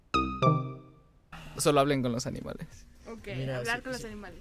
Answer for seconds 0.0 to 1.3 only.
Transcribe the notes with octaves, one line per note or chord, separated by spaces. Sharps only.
C2 D#6
C3 D#3 D6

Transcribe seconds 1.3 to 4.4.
Solo hablen con los animales. Ok, Mira, hablar sí, con los animales.